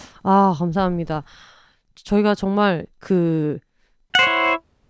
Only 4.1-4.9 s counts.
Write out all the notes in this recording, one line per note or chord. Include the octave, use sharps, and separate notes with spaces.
E4 C5 C#5 F#5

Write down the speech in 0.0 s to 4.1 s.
아 감사합니다. 저희가 정말 그